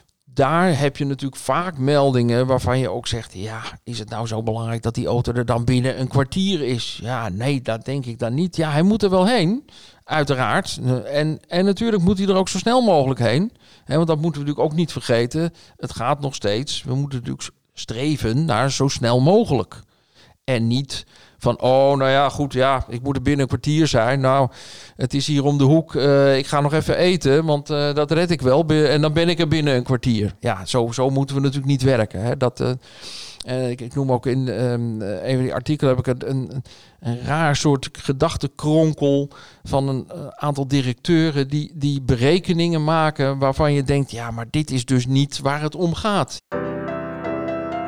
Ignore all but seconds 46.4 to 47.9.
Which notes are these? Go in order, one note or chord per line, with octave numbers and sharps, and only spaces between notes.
E2 C3 E3 G3 D5
E5
E2 C3 E3 G3 E5
E5
F5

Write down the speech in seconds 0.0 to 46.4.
daar heb je natuurlijk vaak meldingen waarvan je ook zegt: ja, is het nou zo belangrijk dat die auto er dan binnen een kwartier is? Ja, nee, dat denk ik dan niet. Ja, hij moet er wel heen, uiteraard. En, en natuurlijk moet hij er ook zo snel mogelijk heen. Want dat moeten we natuurlijk ook niet vergeten. Het gaat nog steeds. We moeten natuurlijk streven naar zo snel mogelijk. En niet van, oh, nou ja, goed, ja, ik moet er binnen een kwartier zijn. Nou, het is hier om de hoek. eh, ik ga nog even eten, want eh, dat red ik wel. En dan ben ik er binnen een kwartier. Ja, zo, zo moeten we natuurlijk niet werken. Hè. Dat, eh, ik, ik noem ook in ehm, eh, een van die artikelen heb ik een, een, een raar soort gedachtenkronkel van een eh, aantal directeuren die, die berekeningen maken waarvan je denkt, ja, maar dit is dus niet waar het om gaat.